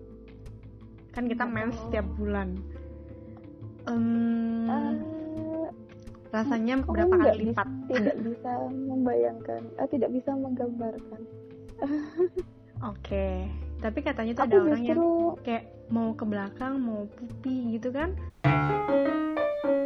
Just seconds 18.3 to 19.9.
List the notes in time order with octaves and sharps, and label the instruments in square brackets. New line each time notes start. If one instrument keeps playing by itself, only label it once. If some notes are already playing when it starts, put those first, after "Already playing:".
[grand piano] D2
G#4
C#4
D#4
D5
C#4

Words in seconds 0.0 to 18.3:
Kan kita mens setiap bulan. Em, eh, rasanya berapa kali lipat? tidak bisa membayangkan eh, tidak bisa menggambarkan Oke. Tapi katanya tuh aku ada orang yang kayak mau ke belakang, mau pupi gitu kan?